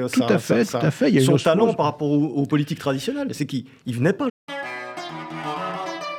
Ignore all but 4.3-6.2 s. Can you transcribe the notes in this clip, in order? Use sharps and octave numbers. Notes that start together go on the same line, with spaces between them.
C#4
B2
F4
D#2
D#2
D3
F2
F#3
E4
D5